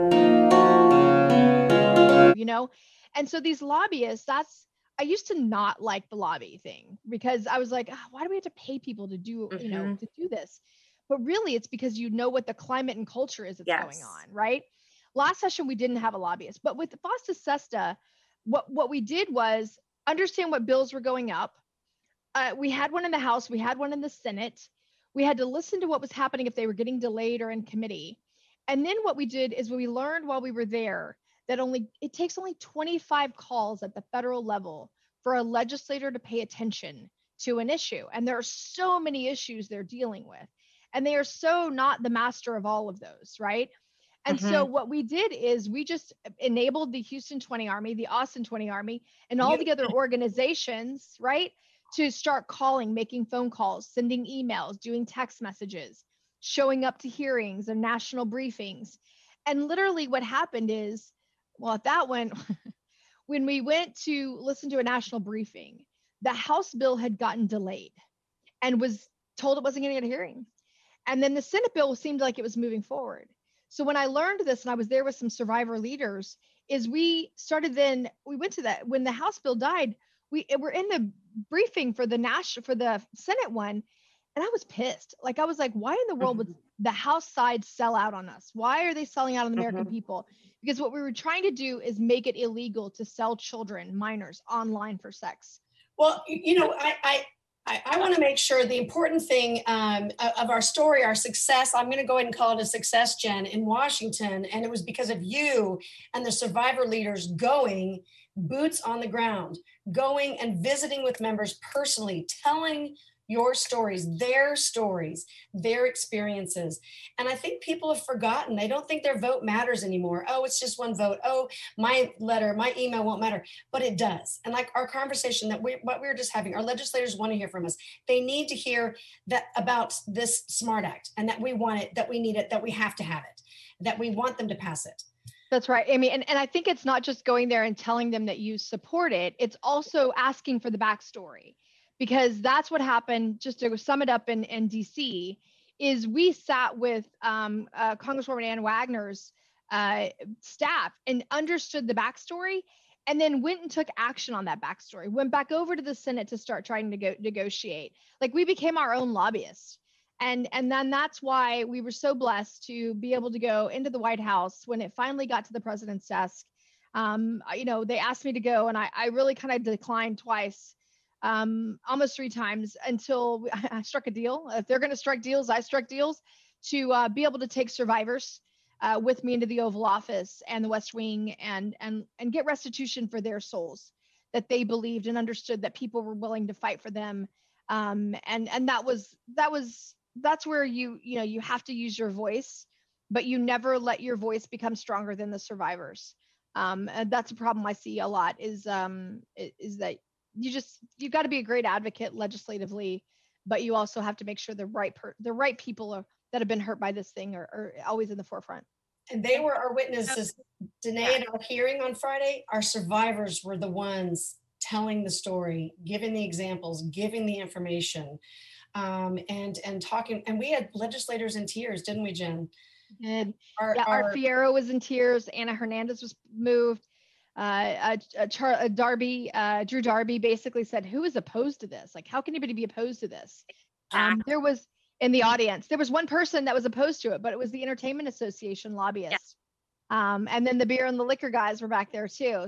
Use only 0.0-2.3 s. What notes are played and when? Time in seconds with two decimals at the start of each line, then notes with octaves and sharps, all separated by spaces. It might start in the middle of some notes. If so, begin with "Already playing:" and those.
Already playing: F3
0.11 A#3 D#4
0.50 F3 F#4
0.91 C#3
1.30 B3
1.70 G#3 F4
1.96 F4
2.09 C#3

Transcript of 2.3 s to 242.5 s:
You know, and so these lobbyists, that's I used to not like the lobby thing because I was like, "Ah, why do we have to pay people to do, you know, Mhm. to do this? But really, it's because you know what the climate and culture is that's going on, right? Last session we didn't have a lobbyist, but with FOSTA SESTA, what what we did was understand what bills were going up. Uh, we had one in the House, we had one in the Senate. We had to listen to what was happening if they were getting delayed or in committee. And then what we did is we learned while we were there that only it takes only 25 calls at the federal level for a legislator to pay attention to an issue. And there are so many issues they're dealing with. And they are so not the master of all of those, right? And so mm-hmm. what we did is we just enabled the Houston 20 Army, the Austin 20 Army, and all the other organizations, right? To start calling, making phone calls, sending emails, doing text messages, showing up to hearings and national briefings. And literally what happened is, well, at that one, when we went to listen to a national briefing, the House bill had gotten delayed and was told it wasn't going to get a hearing. And then the Senate bill seemed like it was moving forward. So when I learned this and I was there with some survivor leaders, is we started then we went to that when the House bill died, we were in the briefing for the national for the Senate one, and I was pissed. Like I was like, why in the world would the House side sell out on us? Why are they selling out on the American people? Because what we were trying to do is make it illegal to sell children, minors, online for sex. Well, you know, I, I, I, I want to make sure the important thing um, of our story, our success, I'm going to go ahead and call it a success, Jen, in Washington. And it was because of you and the survivor leaders going boots on the ground, going and visiting with members personally, telling your stories, their stories, their experiences. And I think people have forgotten. They don't think their vote matters anymore. Oh, it's just one vote. Oh, my letter, my email won't matter but it does. And like our conversation that we what we were just having, our legislators want to hear from us. They need to hear that about this SMART Act and that we want it, that we need it, that we have to have it, that we want them to pass it. That's right, Amy. And, and I think it's not just going there and telling them that you support it, it's also asking for the backstory because that's what happened. Just to sum it up in, in DC, is we sat with um, uh, Congresswoman Ann Wagner's uh, staff and understood the backstory and then went and took action on that backstory, went back over to the Senate to start trying to go, negotiate. Like we became our own lobbyists and and then that's why we were so blessed to be able to go into the white house when it finally got to the president's desk um, you know they asked me to go and i, I really kind of declined twice um, almost three times until i struck a deal. If they're going to strike deals i struck deals to uh, be able to take survivors uh, with me into the oval office and the west wing and and and get restitution for their souls that they believed and understood that people were willing to fight for them. Um, and and that was that was that's where you you know you have to use your voice but you never let your voice become stronger than the survivors. Um, and that's a problem i see a lot is um is that you just you've got to be a great advocate legislatively but you also have to make sure the right per- the right people are, that have been hurt by this thing are, are always in the forefront And they were our witnesses. Danae, at our hearing on Friday, our survivors were the ones telling the story, giving the examples, giving the information, um, and and talking. And we had legislators in tears, didn't we, Jen? and Our, yeah, our- Art Fierro was in tears. Ana Hernandez was moved. Uh, uh, uh, Char- uh, Darby, uh, Drew Darby basically said, "Who is opposed to this? Like, how can anybody be opposed to this?" Um, there was in the audience, there was one person that was opposed to it, but it was the Entertainment Association lobbyist. Um, and then the beer and the liquor guys were back there too.